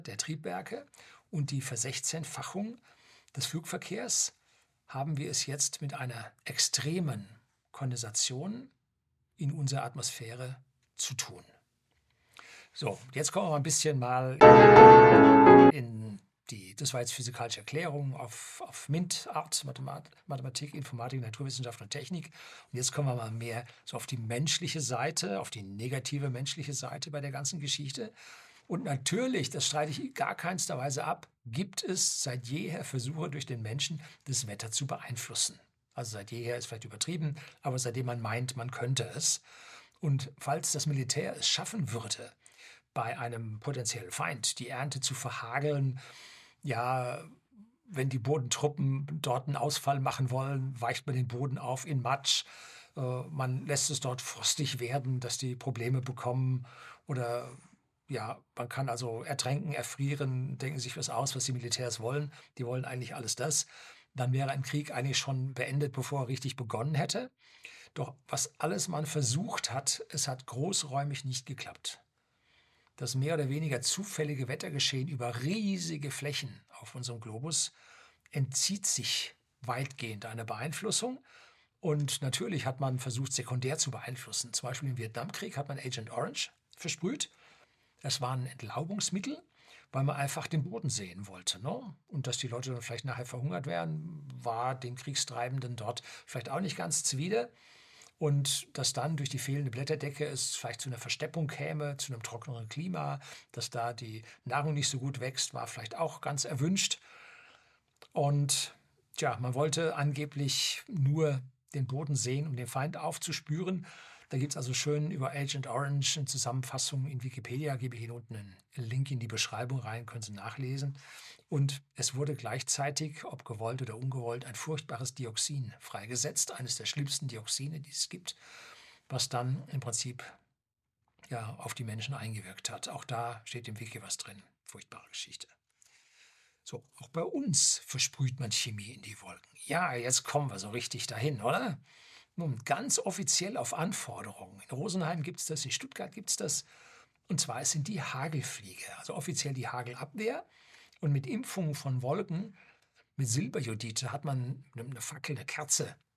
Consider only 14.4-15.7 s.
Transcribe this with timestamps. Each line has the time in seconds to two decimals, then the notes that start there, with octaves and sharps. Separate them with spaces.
14.41 C#2 B2 G#3 D#4 A4
14.60 G#4
14.76 C#2 B2 A3 A4
15.11 A2 G#3 C#4
15.46 B2 F#3 C#4 G#4